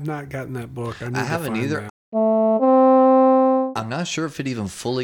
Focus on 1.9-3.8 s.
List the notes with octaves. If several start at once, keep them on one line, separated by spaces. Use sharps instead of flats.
A3
C4